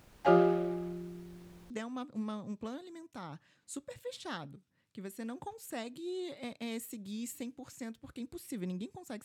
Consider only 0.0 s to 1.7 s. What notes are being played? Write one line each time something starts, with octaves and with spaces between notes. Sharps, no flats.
F3 F4 G4 C#5 F5 G#5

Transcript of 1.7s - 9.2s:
der uma- uma- um plano alimentar super fechado, que você não consegue é, é, seguir 100%, porque é impossível, ninguém consegue